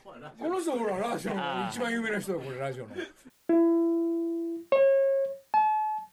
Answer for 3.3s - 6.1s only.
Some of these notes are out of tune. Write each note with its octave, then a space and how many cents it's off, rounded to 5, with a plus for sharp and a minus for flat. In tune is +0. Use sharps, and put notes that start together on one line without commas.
E4 +25
C#5 -30
A5 -40